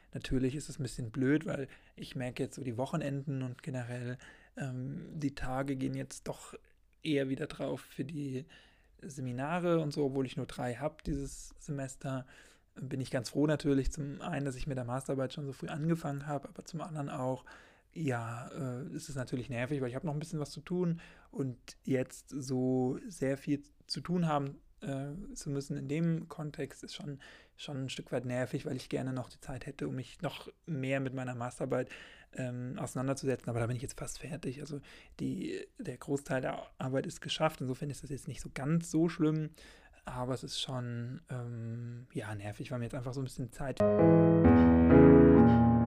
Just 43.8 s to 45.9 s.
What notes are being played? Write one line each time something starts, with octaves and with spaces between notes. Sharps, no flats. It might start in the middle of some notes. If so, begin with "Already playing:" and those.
Already playing: G#2 D#5
E3
E2
C#3 E3
A#2